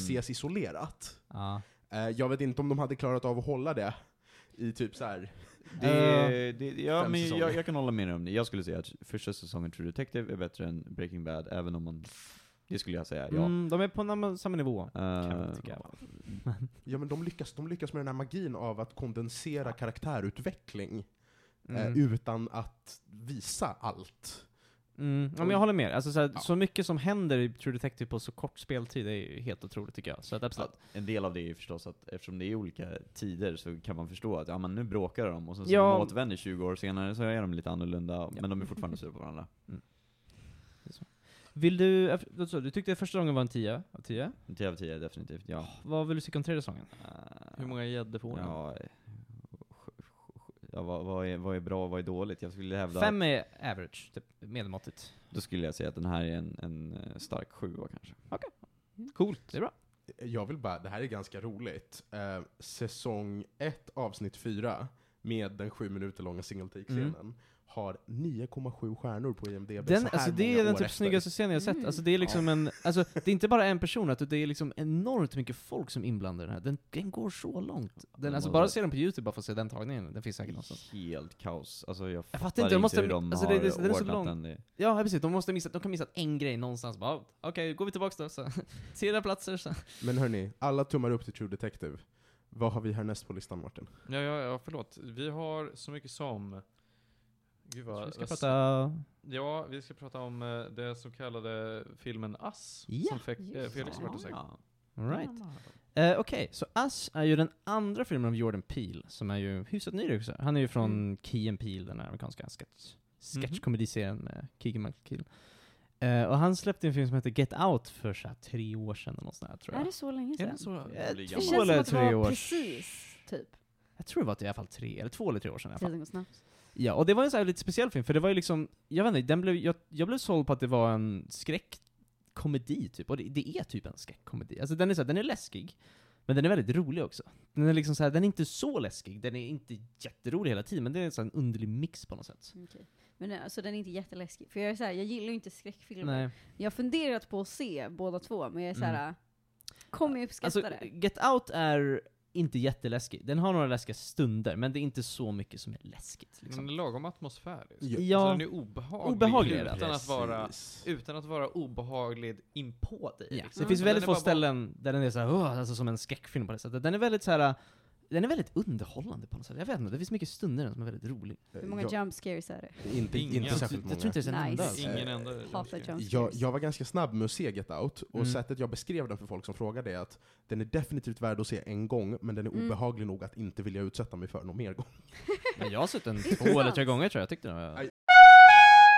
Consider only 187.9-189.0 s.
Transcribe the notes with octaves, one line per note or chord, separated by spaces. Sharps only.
F#5
G#5